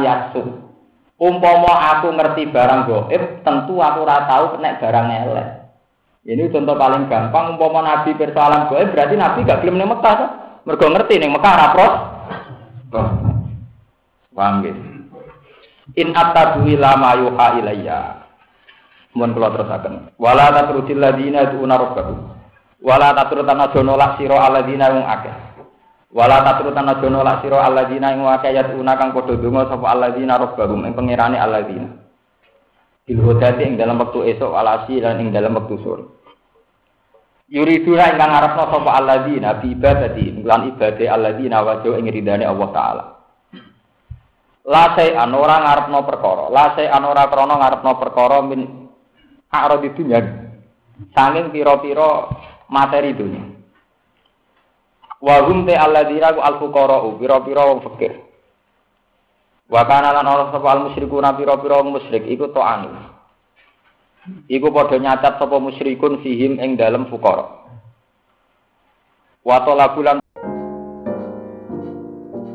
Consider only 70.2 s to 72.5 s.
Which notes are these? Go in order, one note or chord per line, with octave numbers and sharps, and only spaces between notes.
A#4
D2 D3 G#3 C5
G#2 G3 A#3 D5
G2 D3 F3 A#3
A#2 G3 A#3 D5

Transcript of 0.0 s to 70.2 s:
yasu. Umpama aku ngerti barang gaib, tentu aku ora tahu kena barang elek. Ini contoh paling gampang umpama Nabi persoalan gaib berarti Nabi gak gelem ning Mekah to. Mergo ngerti ning Mekah ora pros. Paham In attabu ila ma yuha ilayya. Mun kula terusaken. Wala tatrudil ladina tu'una rabbahum. Wala tatrutan aja nolak sira alladzina wong akeh. Wala tatrutan aja nolak sira alladzina ing akeh yatuna kang padha donga sapa alladzina rabbahum ing pangerane alladzina. Bil hudati ing dalam waktu esok alasi dan ing dalam waktu sore. Yuriduna ingkang ngarepno sapa alladzina bi ibadati lan ibadah alladzina wajhu ing ridane Allah taala. La an ora ngarepno perkara, la an ora krana ngarepno perkara min aradi dunya. Sanging pira-pira materi dunia. Wa hum te alladzina ku al fuqara pira-pira wong fakir. Wa kana lan ana sapa al musyrikuna pira-pira wong musyrik iku ta'anu. Iku padha nyacat sapa musyrikun fihim ing dalem fuqara. Wa talabulan